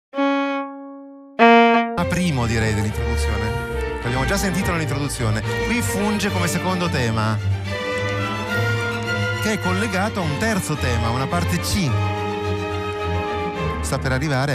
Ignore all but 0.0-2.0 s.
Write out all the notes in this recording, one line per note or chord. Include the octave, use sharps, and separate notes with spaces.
C#4
A#3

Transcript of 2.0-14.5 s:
A primo direi dell'introduzione. L'abbiamo già sentito nell'introduzione. Qui funge come secondo tema, che è collegato a un terzo tema, una parte C. Sta per arrivare,